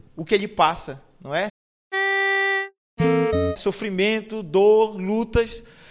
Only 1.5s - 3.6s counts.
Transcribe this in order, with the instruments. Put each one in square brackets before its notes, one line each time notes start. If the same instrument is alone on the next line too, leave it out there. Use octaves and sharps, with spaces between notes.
[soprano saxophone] G4
[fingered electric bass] E3 C4 [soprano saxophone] A#3 [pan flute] A4
[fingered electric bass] F2 C#4 [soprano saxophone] D#5